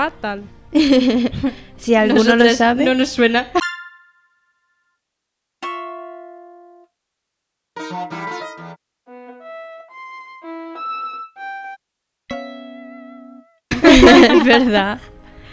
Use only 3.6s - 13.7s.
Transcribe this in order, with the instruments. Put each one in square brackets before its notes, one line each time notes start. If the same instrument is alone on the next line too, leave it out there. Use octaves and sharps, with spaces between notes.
[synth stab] C6 F6 A6
[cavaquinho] F4 E5 C#6
[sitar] D#4 A#4
F3
E2 G3 E4
A3 F4
D#5
E2
[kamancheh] B3
E5
C6
E4
E6
G5
[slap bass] B3 C#4 [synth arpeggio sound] C#5 F5 [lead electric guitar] E5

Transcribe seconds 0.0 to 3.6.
Fatal. Si alguno lo sabe. No nos suena.